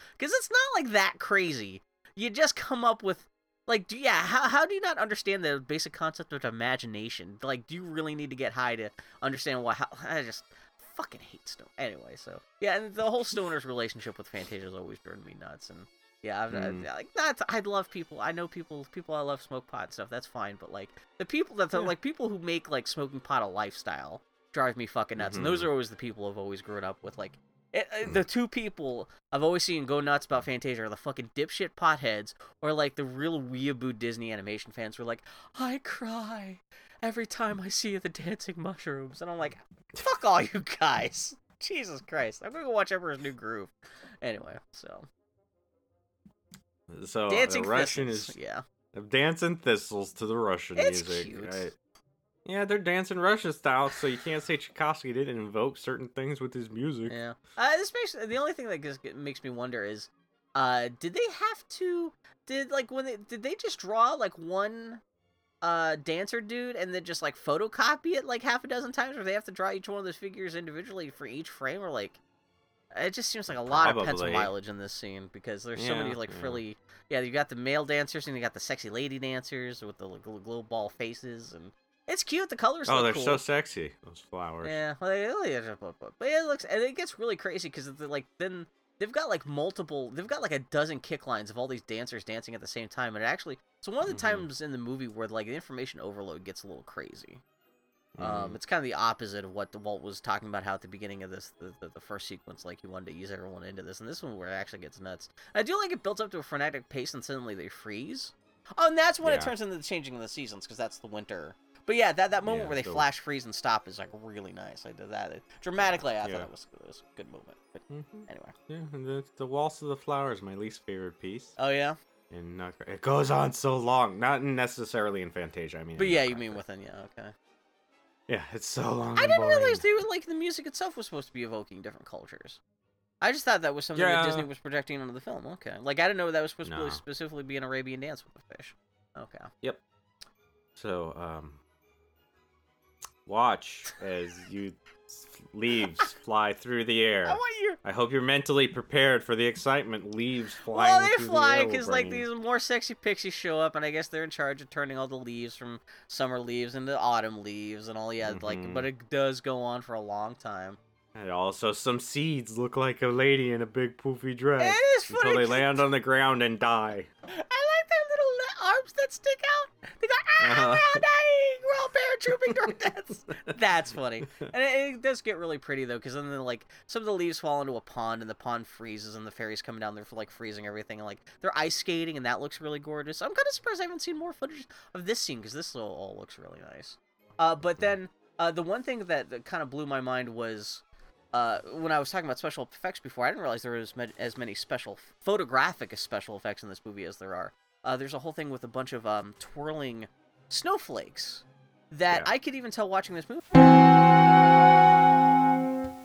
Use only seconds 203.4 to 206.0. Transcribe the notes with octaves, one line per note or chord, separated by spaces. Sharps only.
E3 C4 F#4 F#5 G#5